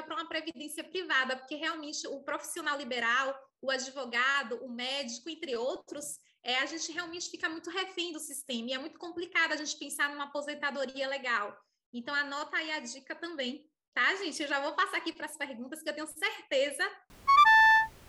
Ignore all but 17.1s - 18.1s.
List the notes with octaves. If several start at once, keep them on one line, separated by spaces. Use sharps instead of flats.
C#6
D6
A5